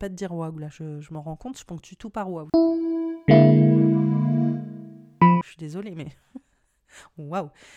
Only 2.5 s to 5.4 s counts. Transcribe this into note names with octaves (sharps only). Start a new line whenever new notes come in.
E4
D3 G#3 A#3 E4
F3 B5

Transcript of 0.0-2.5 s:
pas de dire waouh là je, je m'en rends compte, je ponctue tout par waouh,